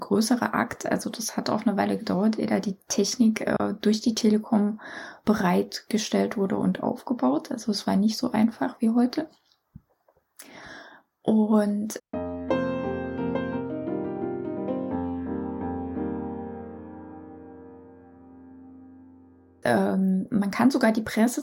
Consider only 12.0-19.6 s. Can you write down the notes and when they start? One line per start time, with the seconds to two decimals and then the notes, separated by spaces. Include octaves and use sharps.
12.13 F2 D#5
12.48 C3 F3 A#3 C5
12.59 A#4
12.83 F2 G4
13.18 C3 F3 A#3 A#4
13.35 C5
13.52 C3 A#4
13.70 D#4
13.87 D#3 G3 F4
14.04 G4
14.15 G4
14.21 C3 F4
14.45 D#4
14.57 D#3 G3
14.68 C4
14.91 F2
15.26 D#3 G3 A#3
15.61 F2
15.95 D#3 G3 A#3